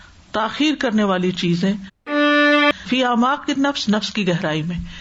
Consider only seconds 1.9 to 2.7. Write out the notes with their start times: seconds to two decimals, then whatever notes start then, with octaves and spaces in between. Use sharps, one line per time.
2.09 D4